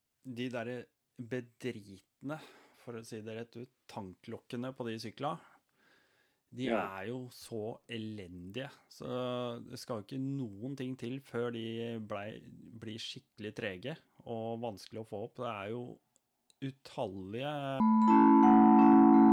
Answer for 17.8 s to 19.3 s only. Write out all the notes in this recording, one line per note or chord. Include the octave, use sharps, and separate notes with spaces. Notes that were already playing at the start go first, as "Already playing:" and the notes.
Already playing: A3 B5
B5
C#4 E4 A5
A3 F#5
C#4 E4
A3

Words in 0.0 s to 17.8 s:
de derre bedritne, for å si det rett ut, tanklokkene på de sykla, de er jo så elendige. Så det skal jo ikke noen ting til før de blei, blir skikkelig trege og vanskelig å få opp. Det er jo utallige